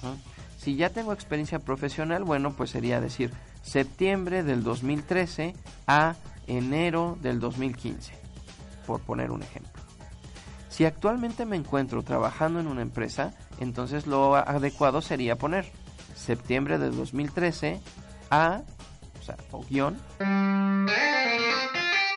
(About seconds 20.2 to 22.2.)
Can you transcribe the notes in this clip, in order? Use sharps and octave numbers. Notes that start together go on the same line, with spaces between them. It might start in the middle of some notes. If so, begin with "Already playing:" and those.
Already playing: G3
G#3
D4
C4
A#3
A#3
C4
F4
G4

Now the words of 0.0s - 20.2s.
Si ya tengo experiencia profesional, bueno, pues sería decir septiembre del 2013 a enero del 2015, por poner un ejemplo. Si actualmente me encuentro trabajando en una empresa, entonces lo adecuado sería poner septiembre de 2013 a, o sea, o guion,